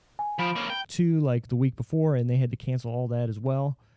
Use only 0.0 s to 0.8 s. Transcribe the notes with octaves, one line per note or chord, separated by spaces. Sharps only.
G#5
F3 B5 D7
A#3 C#4
G5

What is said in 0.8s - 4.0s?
too, like the week before, and they had to cancel all that as well,